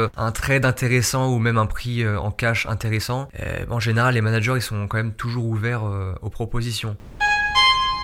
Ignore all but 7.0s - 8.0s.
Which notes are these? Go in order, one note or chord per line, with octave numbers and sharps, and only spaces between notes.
G#5
C6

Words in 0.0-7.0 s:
un trade intéressant ou même un prix en cash intéressant, eh, ben, en général, les managers ils sont quand même toujours ouverts euh, aux propositions.